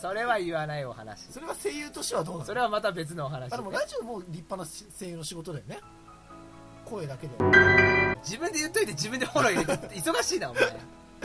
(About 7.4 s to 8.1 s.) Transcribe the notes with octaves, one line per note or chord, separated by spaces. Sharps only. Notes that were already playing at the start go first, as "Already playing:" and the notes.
Already playing: G1 G2 F#3 B3
G6 B6
B6 D7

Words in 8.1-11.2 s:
自分で言っといて自分でフォロー入れて忙しいなお前。